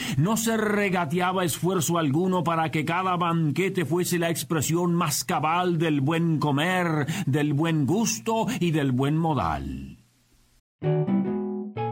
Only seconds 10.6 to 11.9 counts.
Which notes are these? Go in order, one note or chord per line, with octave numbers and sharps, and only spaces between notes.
D3 D#3 F#4 G#4 D5
C3 G3 B3 E4
G#3 B3 F#4
A#2 A4 G#5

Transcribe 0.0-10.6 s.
No se regateaba esfuerzo alguno para que cada banquete fuese la expresión más cabal del buen comer, del buen gusto y del buen modal.